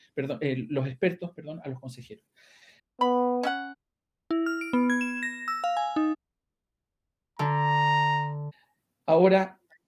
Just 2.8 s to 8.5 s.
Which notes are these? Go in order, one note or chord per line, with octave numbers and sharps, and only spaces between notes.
B3 B5
C#4 E5 F#5
E4
F6
D7
B3
G#6
E7
A#6
E6
F5
G#5
D#4
D3 A#5